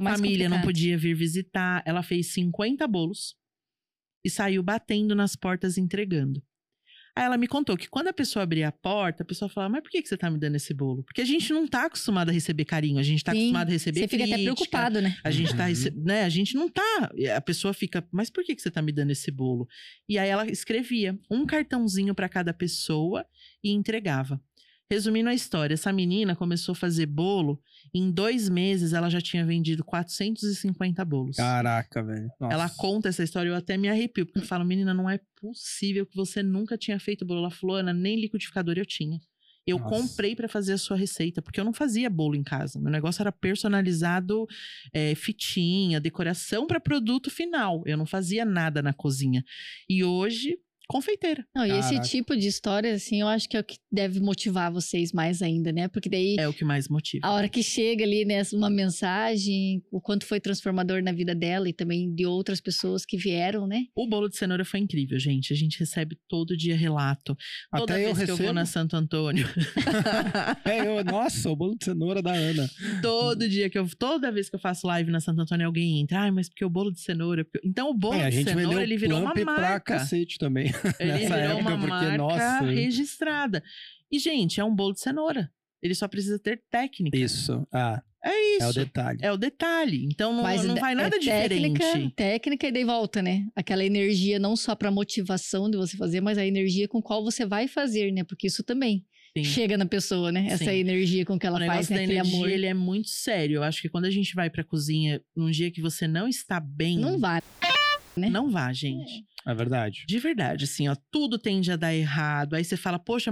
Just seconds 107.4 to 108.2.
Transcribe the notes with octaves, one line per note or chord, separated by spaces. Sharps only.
F4
C5
D5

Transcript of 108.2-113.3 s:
né? não vá, gente. É verdade. De verdade, assim, ó, tudo tende a dar errado. Aí você fala, poxa,